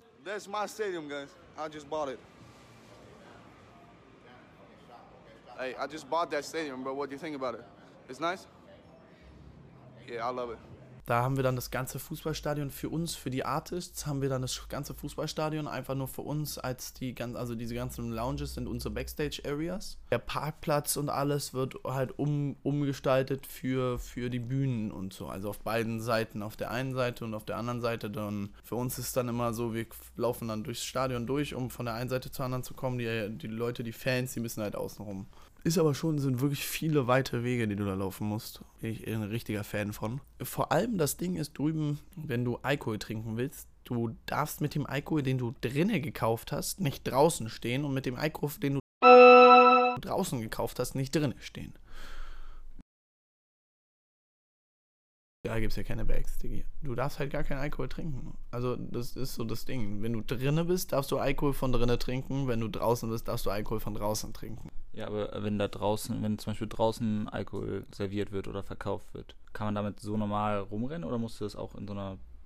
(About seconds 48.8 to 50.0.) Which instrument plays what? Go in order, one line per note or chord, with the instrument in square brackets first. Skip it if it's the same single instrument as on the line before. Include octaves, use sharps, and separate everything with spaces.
[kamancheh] B3 E6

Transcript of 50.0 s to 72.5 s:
draußen gekauft hast, nicht drinnen stehen. Da gibt es ja keine Bags, Diggi. Du darfst halt gar keinen Alkohol trinken. Also, das ist so das Ding. Wenn du drinnen bist, darfst du Alkohol von drinnen trinken. Wenn du draußen bist, darfst du Alkohol von draußen trinken. Ja, aber wenn da draußen, wenn zum Beispiel draußen Alkohol serviert wird oder verkauft wird, kann man damit so normal rumrennen oder musst du das auch in so einer.